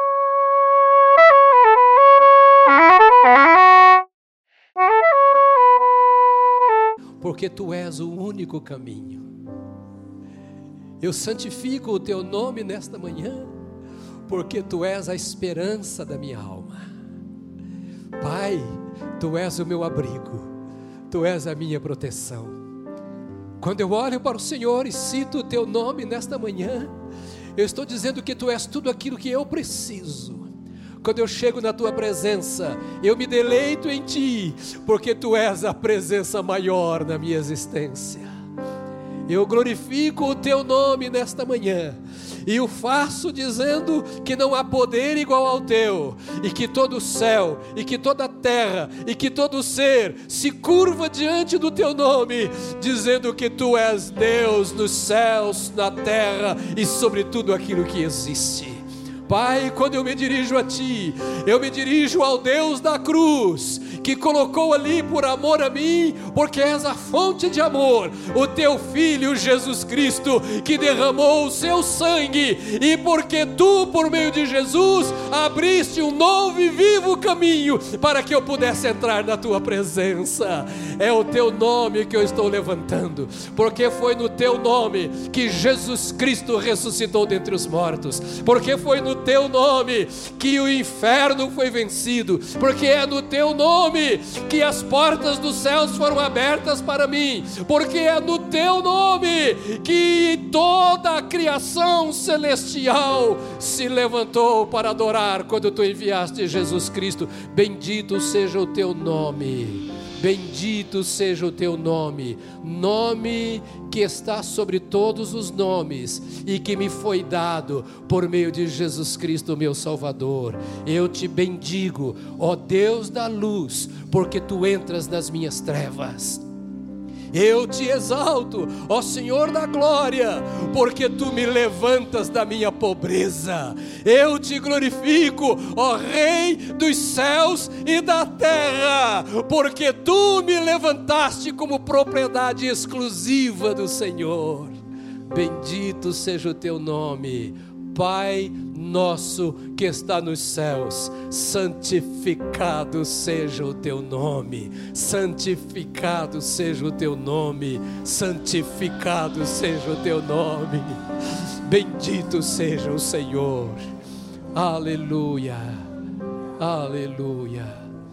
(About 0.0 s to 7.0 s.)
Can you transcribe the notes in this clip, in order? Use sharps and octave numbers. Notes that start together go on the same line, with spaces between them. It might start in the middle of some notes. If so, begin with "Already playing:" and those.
Already playing: C#5
E5
C#5
B4
A4
B4
C#5
C#5
C#4
E4
F#4
A4
B4
B3
C#4
E4
F#4
F#4
A4
E5
C#5
C#5
B4
B4
B4
A4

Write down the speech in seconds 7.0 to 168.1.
porque tu és o único caminho. Eu santifico o teu nome nesta manhã, porque tu és a esperança da minha alma. Pai, tu és o meu abrigo, tu és a minha proteção. Quando eu olho para o Senhor e cito o teu nome nesta manhã, eu estou dizendo que tu és tudo aquilo que eu preciso. Quando eu chego na tua presença, eu me deleito em ti, porque tu és a presença maior na minha existência. Eu glorifico o teu nome nesta manhã e o faço dizendo que não há poder igual ao teu, e que todo o céu, e que toda a terra, e que todo ser se curva diante do teu nome, dizendo que tu és Deus nos céus, na terra e sobre tudo aquilo que existe. Pai, quando eu me dirijo a Ti, eu me dirijo ao Deus da cruz, que colocou ali por amor a mim, porque és a fonte de amor, o Teu Filho Jesus Cristo, que derramou o Seu sangue, e porque Tu, por meio de Jesus, abriste um novo e vivo caminho para que eu pudesse entrar na Tua presença. É o Teu nome que eu estou levantando, porque foi no Teu nome que Jesus Cristo ressuscitou dentre os mortos, porque foi no teu nome que o inferno foi vencido, porque é no teu nome que as portas dos céus foram abertas para mim, porque é no teu nome que toda a criação celestial se levantou para adorar quando tu enviaste Jesus Cristo. Bendito seja o teu nome. Bendito seja o teu nome, nome que está sobre todos os nomes e que me foi dado por meio de Jesus Cristo, meu Salvador. Eu te bendigo, ó Deus da luz, porque tu entras nas minhas trevas. Eu te exalto, ó Senhor da glória, porque tu me levantas da minha pobreza. Eu te glorifico, ó Rei dos céus e da terra, porque tu me levantaste como propriedade exclusiva do Senhor. Bendito seja o teu nome, Pai nosso que está nos céus, santificado seja o teu nome, santificado seja o teu nome, santificado seja o teu nome, bendito seja o Senhor, aleluia, aleluia,